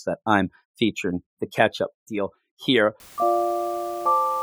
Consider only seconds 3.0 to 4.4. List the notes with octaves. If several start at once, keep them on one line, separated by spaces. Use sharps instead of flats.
F4 D5 F5 D6
C5 A5 D6